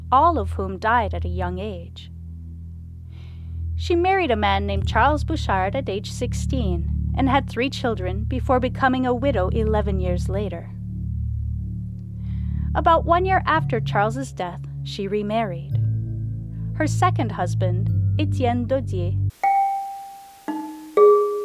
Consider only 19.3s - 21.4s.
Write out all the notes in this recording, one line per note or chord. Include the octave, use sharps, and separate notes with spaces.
G5
D#4
G#4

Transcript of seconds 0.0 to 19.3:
all of whom died at a young age. She married a man named Charles Bouchard at age 16 and had three children before becoming a widow 11 years later. About one year after Charles's death, she remarried. Her second husband, Etienne Dodier,